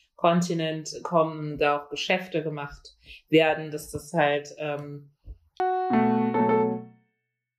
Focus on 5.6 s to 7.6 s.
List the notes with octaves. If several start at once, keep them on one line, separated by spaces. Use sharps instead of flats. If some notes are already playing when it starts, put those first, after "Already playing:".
Already playing: F#4
B2 A3
B2 F#3 A3 A4
A4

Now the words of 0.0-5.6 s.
Kontinent kommen, da auch Geschäfte gemacht werden, dass das halt ähm,